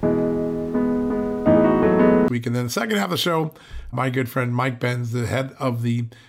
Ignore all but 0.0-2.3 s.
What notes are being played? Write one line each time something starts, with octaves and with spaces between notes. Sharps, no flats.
B2 E3 G#3
G#3 B3
G#3 B3
A2 E3 B3 D#4
G#4
D#4 F#4
F#3 A3
G#3 B3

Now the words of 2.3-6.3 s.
week. And then the second half of the show, my good friend Mike Benz, the head of the